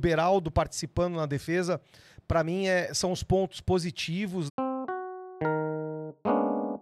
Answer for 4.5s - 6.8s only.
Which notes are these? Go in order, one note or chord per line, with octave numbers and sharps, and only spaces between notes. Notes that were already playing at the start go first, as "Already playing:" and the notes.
C4
F#4
D#3 A#4
G#3 A#3 B3 C#4 D4